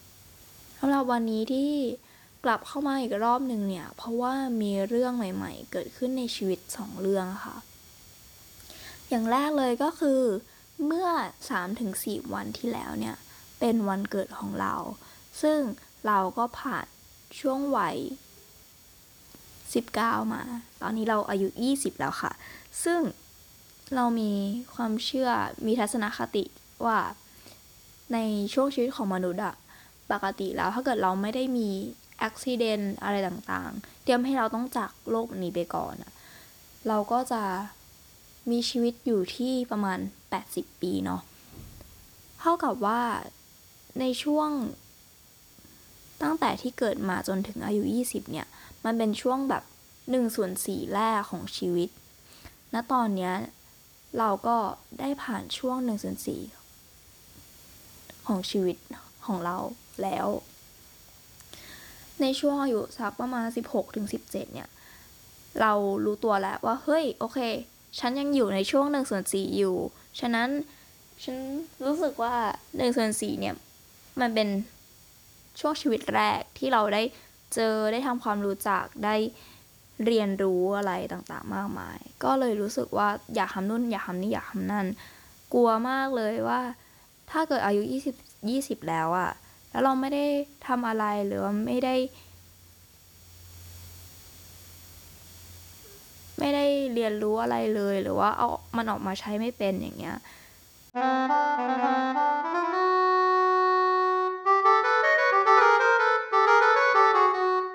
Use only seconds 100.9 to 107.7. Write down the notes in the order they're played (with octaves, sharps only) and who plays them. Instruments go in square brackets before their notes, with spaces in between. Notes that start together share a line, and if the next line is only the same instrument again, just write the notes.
[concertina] B3
C4
D4
B3
C4
B3
C#4
C4
D4
E4
F4
E4
F#4
G4
G4 A4
A4 B4
C#5 D#5
B4 C#5
G4
G4 A4
B4
G#4 A#4
A#4 C5
A4 B4
G4 A4
G#4 A#4
A4 B4
B4 C#5
G4 A4
F#4 G#4
F#4